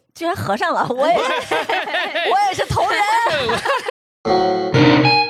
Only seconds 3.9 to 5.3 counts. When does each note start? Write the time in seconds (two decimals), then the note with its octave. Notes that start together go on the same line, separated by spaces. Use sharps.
4.25 A2 F3 F#3
4.74 C3 D4 D#4 A#4
5.05 G#5